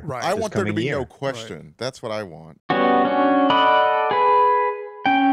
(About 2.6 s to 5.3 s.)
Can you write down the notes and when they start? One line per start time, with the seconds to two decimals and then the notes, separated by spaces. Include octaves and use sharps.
2.70 G3 B3 C#4 F#4
3.05 C#4 D4 F#4
3.50 A4 D5 D#5 F#5 B5
4.11 G#4 B4
5.06 C#4 G5